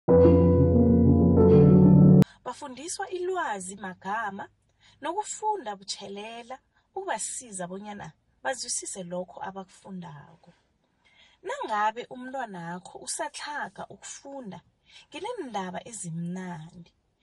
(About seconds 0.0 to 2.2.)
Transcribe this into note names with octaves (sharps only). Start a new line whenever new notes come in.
F2 B4
F3
F2
C#3
A#3
F2
C#3
F2
F#3 A4
D3
F#3
D3
F#3